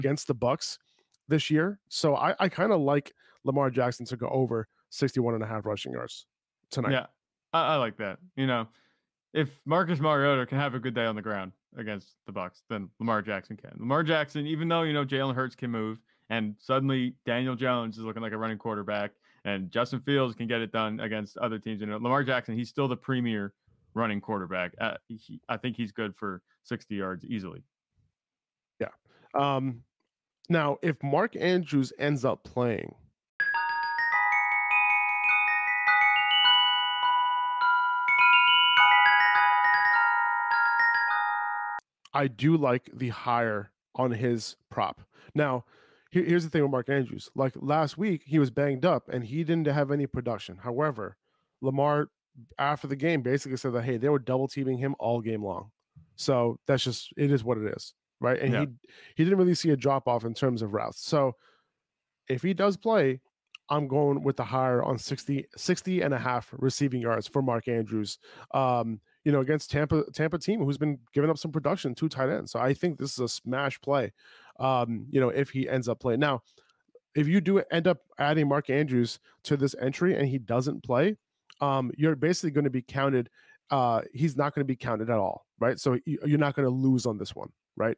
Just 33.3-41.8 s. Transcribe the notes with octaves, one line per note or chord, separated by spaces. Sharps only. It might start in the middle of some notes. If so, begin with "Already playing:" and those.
G#6
A#5 D#6 F#6 G#6
G#6
G#6
A#6
G#5 B5 D#6 B6
C#7
C#7
G#5 B5 D#6 D#7
C#7
C#7
D#7
G#5 D#6 F#6 C#7
A#6
B6
G#5 D#6 F#6 B6
C#7
F7
F#7
B5 F#6 F#7
B5 F#6
B5 F6
C#7
B5 F6 D#7
F7
F#7
G#5 B5 D#6 F#6 C#7
B6
G#6
A#6
G#5 B5 D#6 F#6 G#6
A#6
G#6
A#6
A#5 F6
A#5 F6 G#6
G#6
A#6
G#6
G#5 D#6 F#6